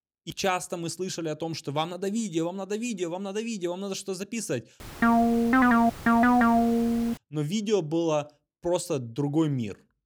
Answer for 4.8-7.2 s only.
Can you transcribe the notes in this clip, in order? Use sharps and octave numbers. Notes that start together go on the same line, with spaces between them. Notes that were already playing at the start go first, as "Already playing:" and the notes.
A#3
C4
B3
A#3
A#3
B3
A#3